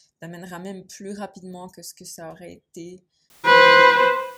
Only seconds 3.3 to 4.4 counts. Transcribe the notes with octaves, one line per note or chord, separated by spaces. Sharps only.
B4 C5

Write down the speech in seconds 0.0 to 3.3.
t'amènera même plus rapidement que ce que ça aurait été